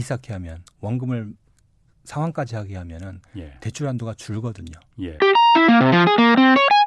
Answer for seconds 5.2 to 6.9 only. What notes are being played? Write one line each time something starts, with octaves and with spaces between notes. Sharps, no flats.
G4
A#5
E4
A#3
C3
F3
G#4
A#3
C4
C#5
G#5